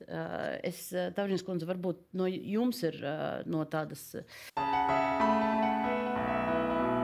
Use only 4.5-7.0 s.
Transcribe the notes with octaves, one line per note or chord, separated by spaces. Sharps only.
C#3 A5
F#5
C#3 E5
F#5
A3 B5
A5
A3
F#5
B3 E5
F#5
B1
E5
B3 E4
E4
B2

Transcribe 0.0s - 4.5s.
Eh, es, Tavrīnas kundze, varbūt no jums ir no tādas